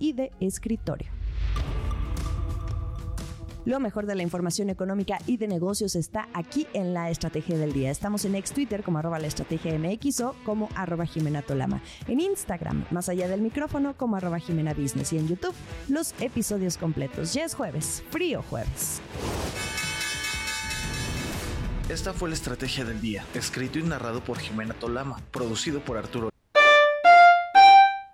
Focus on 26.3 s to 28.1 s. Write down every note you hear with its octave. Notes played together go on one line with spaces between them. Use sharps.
D5
F5
G5